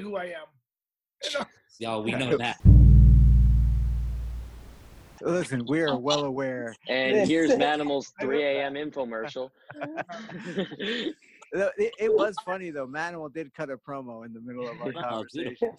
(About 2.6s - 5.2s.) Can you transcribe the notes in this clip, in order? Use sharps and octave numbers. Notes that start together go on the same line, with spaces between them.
A#1 G2 C#3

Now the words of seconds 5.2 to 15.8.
Listen, we are well aware. And here's Manimal's 3 a.m. infomercial. It, it was funny though. Manuel did cut a promo in the middle of our Oh, conversation.